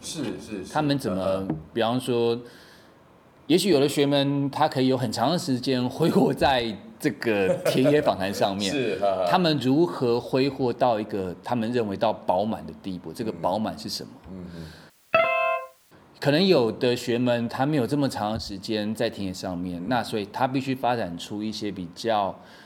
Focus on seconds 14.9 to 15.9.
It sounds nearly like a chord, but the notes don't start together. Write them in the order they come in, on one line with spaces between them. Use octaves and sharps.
E5 F5 C5